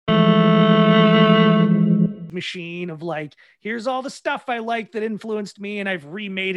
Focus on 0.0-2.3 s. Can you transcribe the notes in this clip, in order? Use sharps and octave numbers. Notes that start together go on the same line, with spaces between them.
E3 F3 G#3 A3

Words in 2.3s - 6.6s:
machine of like, here's all the stuff I like that influenced me, and I've remade